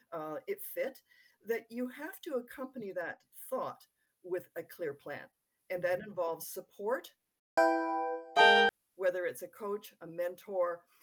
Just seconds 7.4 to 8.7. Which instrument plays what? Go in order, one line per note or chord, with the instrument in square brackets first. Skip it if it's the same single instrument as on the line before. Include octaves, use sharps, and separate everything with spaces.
[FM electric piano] E4 B4 G5
[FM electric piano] G#3 G#4 [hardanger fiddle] A#4 G5 [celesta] F5 A5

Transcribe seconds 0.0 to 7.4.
uh, it fit that you have to accompany that thought with a clear plan. And that involves support